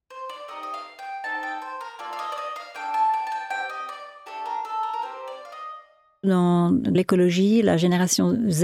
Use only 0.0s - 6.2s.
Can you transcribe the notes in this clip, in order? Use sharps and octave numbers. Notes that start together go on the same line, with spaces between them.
C5
D5
A3 C4 D#4 G4 D#5
D#5
F5
G5
C4 D#4 A4 A5
G5
C5
A#4
A#3 F4 A4 D5
F5
D#5
D5
D#5
F5
A#3 D4 A4 G5
A5
G5
A5
G5
C4 G4 G5
D#5
D5
A3 D4 G4 A4
A#4
A4
A#4
A#4
C4 G4 C5
D5
F5
D#5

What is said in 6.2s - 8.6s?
dans l'écologie. La génération Z